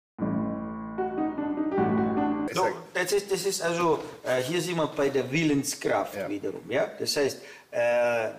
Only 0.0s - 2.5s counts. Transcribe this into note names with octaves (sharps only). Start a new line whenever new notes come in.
A1 A2
F#4
D#4
D4
D#4
G4
A1 A2 F#4
F#4
D4